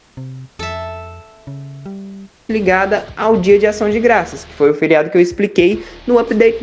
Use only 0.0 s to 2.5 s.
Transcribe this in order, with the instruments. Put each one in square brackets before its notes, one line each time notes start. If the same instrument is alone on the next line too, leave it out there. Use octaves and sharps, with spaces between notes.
[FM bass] C3
[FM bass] F2 [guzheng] A4 E5
[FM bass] C#3
G3